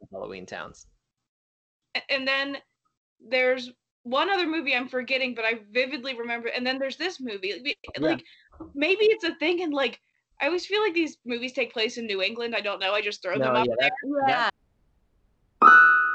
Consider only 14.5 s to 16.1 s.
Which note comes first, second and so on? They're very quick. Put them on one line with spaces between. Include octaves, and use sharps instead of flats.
D#6 E6 F#6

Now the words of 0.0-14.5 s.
Halloween towns. And then there's one other movie I'm forgetting, but I vividly remember. And then there's this movie. Like, Like maybe it's a thing, in like I always feel like these movies take place in New England. I don't know. I just throw them No, up yeah, there. that, Yeah.